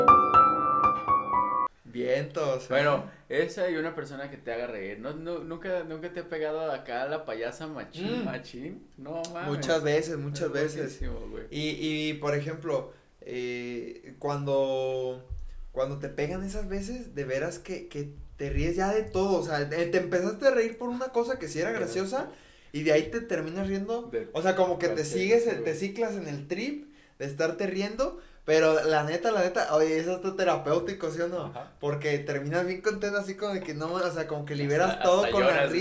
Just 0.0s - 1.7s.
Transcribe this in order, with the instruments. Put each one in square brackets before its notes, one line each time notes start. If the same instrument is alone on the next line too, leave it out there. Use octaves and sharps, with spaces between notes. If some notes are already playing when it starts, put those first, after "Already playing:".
Already playing: [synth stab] D3 A3 C#4 F#4 B4 [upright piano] E6
[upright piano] D6
E6
D6
C#6
B5